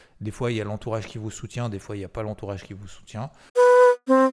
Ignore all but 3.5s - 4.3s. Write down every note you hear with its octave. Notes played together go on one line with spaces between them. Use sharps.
B4
C4